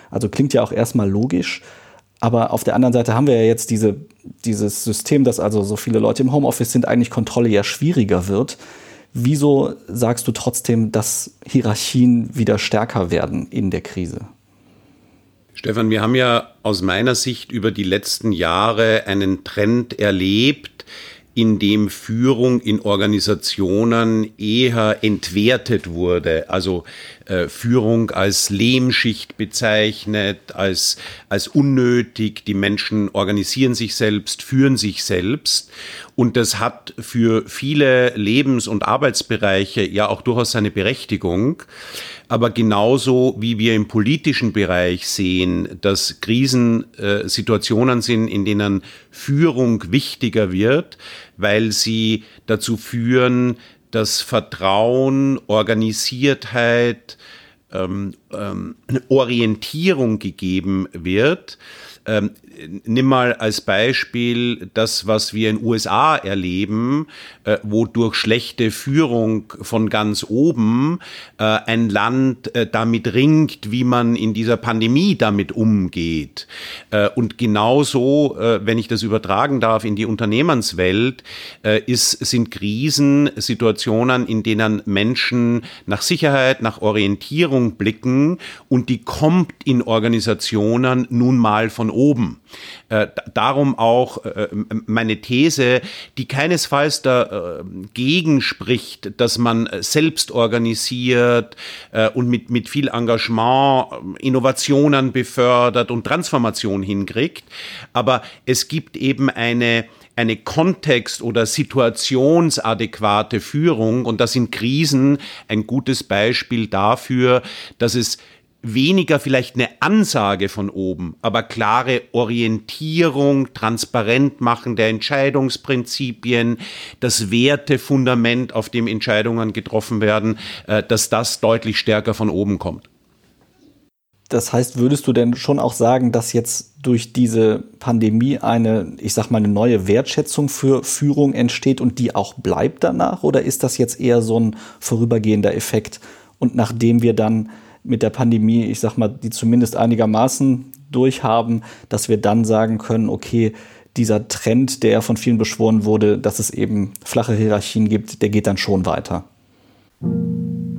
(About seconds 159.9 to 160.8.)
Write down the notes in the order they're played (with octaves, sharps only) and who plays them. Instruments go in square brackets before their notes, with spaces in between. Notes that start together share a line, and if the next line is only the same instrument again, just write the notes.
[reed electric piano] G2 B2 E3 F3 G#3 A#3